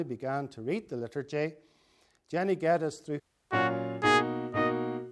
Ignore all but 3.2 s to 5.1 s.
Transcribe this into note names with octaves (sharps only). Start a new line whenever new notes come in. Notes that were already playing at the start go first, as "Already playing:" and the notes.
A#2 F#3 C#4 F4 F#4
B2 A#3 D#4 F#4 G#4
B2 A#3 D#4 F#4 D#5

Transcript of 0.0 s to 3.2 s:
began to read the liturgy, Jenny Geddes threw